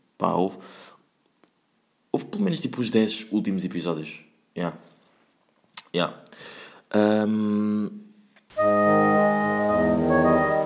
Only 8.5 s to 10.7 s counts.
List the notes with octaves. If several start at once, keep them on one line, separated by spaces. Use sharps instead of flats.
G#2 D#5
D#3
G#3
G#2
E2 D#5
D#3
C#5
G3 D#5